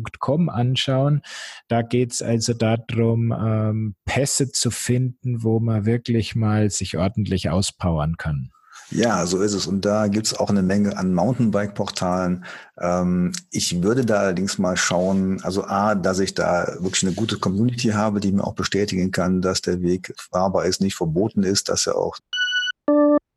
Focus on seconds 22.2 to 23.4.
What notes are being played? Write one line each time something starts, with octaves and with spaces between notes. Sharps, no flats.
F#6
D4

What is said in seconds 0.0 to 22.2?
.com anschauen. Da geht's also darum, ähm, Pässe zu finden, wo man wirklich mal sich ordentlich auspowern kann. Ja, so ist es. Und da gibt's auch eine Menge an Mountainbike-Portalen. Ähm, ich würde da allerdings mal schauen, also A, dass ich da wirklich eine gute Community habe, die mir auch bestätigen kann, dass der Weg fahrbar ist, nicht verboten ist, dass er auch